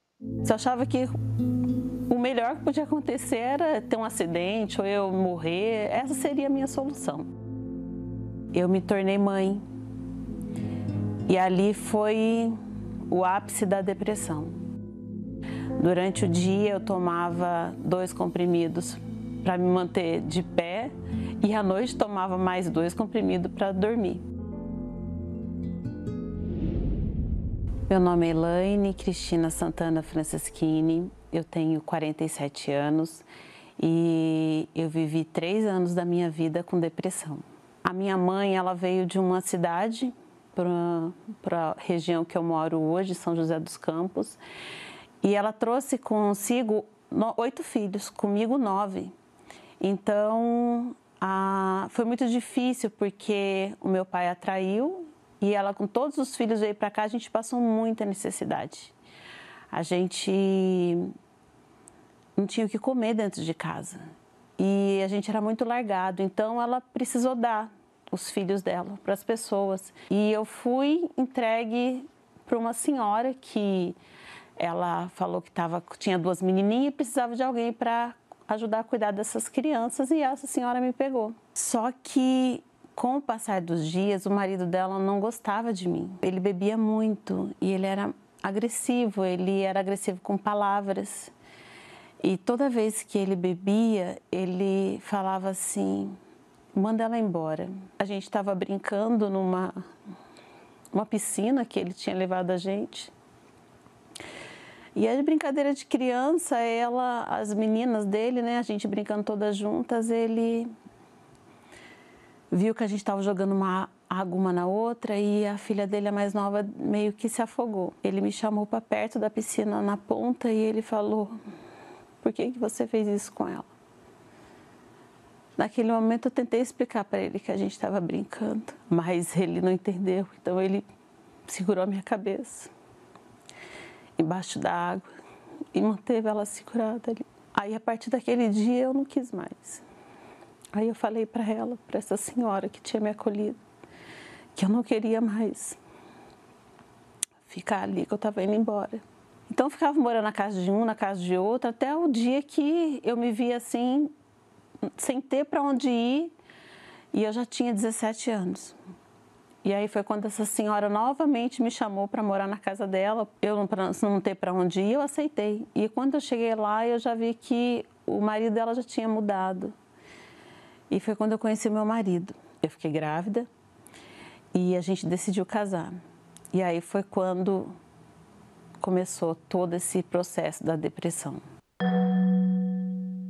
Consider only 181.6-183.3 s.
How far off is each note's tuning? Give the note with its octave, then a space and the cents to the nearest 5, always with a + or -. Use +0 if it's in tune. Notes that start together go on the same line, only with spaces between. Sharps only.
F#3 +0 B4 +0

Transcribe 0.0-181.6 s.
Você achava que melhor que podia acontecer era ter um acidente ou eu morrer. Essa seria a minha solução. Eu me tornei mãe e ali foi o ápice da depressão. Durante o dia eu tomava dois comprimidos para me manter de pé e à noite tomava mais dois comprimidos para dormir. Meu nome é Elaine Cristina Santana Franceschini, eu tenho 47 anos e eu vivi três anos da minha vida com depressão. A minha mãe, ela veio de uma cidade para a região que eu moro hoje, São José dos Campos. E ela trouxe consigo oito filhos, comigo nove. Então, a, foi muito difícil porque o meu pai atraiu e ela com todos os filhos veio para cá, a gente passou muita necessidade. A gente não tinha o que comer dentro de casa. E a gente era muito largado, então ela precisou dar os filhos dela para as pessoas. E eu fui entregue para uma senhora que ela falou que tava, tinha duas menininhas e precisava de alguém para ajudar a cuidar dessas crianças e essa senhora me pegou. Só que com o passar dos dias, o marido dela não gostava de mim. Ele bebia muito e ele era agressivo, ele era agressivo com palavras. E toda vez que ele bebia, ele falava assim: manda ela embora. A gente estava brincando numa uma piscina que ele tinha levado a gente. E a brincadeira de criança, ela, as meninas dele, né, a gente brincando todas juntas, ele viu que a gente estava jogando uma água uma na outra e a filha dele, a mais nova, meio que se afogou. Ele me chamou para perto da piscina na ponta e ele falou: Por que, que você fez isso com ela? Naquele momento eu tentei explicar para ele que a gente estava brincando, mas ele não entendeu, então ele segurou a minha cabeça embaixo da água e manteve ela segurada ali. Aí a partir daquele dia eu não quis mais. Aí eu falei para ela, para essa senhora que tinha me acolhido, que eu não queria mais ficar ali, que eu estava indo embora. Então ficava morando na casa de um, na casa de outro, até o dia que eu me vi assim, sem ter para onde ir, e eu já tinha 17 anos. E aí foi quando essa senhora novamente me chamou para morar na casa dela. Eu não, não ter para onde ir, eu aceitei. E quando eu cheguei lá, eu já vi que o marido dela já tinha mudado. E foi quando eu conheci meu marido. Eu fiquei grávida e a gente decidiu casar. E aí foi quando começou todo esse processo da depressão.